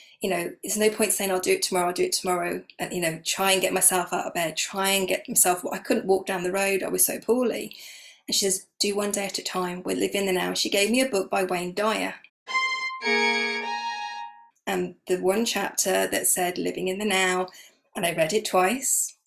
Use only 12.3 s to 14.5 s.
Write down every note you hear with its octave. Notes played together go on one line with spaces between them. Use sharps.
C6
A#3 G#4 A#5 G#6 C#7 D7
G#5 A#5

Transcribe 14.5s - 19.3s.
and the one chapter that said living in the now. And I read it twice.